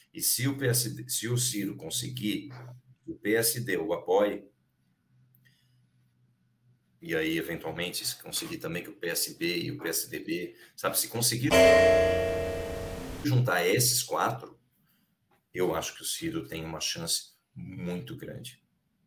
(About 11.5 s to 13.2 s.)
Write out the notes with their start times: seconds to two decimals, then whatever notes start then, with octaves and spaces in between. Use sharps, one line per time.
11.51 F2 D4 E4 A#4 C#5 C6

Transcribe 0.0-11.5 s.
E se o PSD, se o Ciro conseguir o PSD o apoie, e aí, eventualmente, se conseguir também que o PSB e o PSDB, sabe, se conseguir